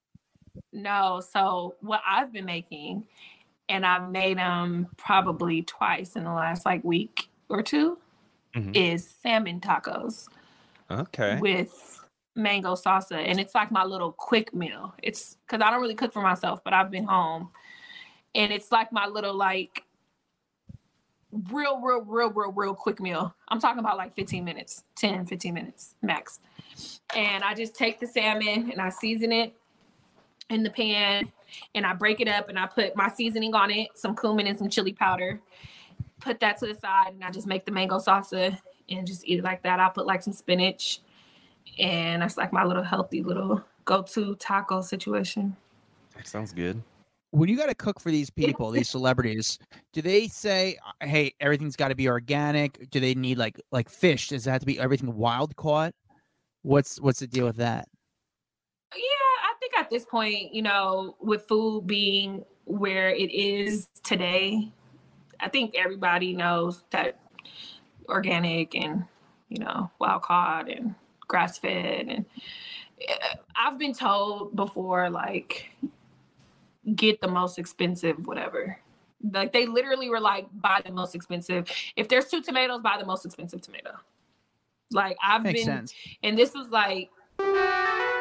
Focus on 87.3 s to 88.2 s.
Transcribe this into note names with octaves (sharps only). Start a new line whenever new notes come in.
G4
F#4 G4
G4
A4
B4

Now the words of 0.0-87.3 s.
No, so what I've been making, and I've made them probably twice in the last like week or 2 Mhm. is salmon tacos Okay. with mango salsa, and it's like my little quick meal. It's because I don't really cook for myself, but I've been home, and it's like my little like real, real, real, real, real quick meal. I'm talking about like 15 minutes, 10, 15 minutes max. And I just take the salmon and I season it in the pan and I break it up and I put my seasoning on it, some cumin and some chili powder. Put that to the side and I just make the mango salsa and just eat it like that. I put like some spinach and that's like my little healthy little go-to taco situation. Sounds good. when you got to cook for these people, these celebrities, do they say, "Hey, everything's got to be organic"? Do they need like like fish? Does it have to be everything wild caught? What's what's the deal with that? Yeah, I think at this point, you know, with food being where it is today, I think everybody knows that organic and, you know, wild caught and grass fed. And uh, I've been told before, like, get the most expensive, whatever. Like, they literally were like, buy the most expensive. If there's two tomatoes, buy the most expensive tomato. Like, I've Makes been sense. and this was like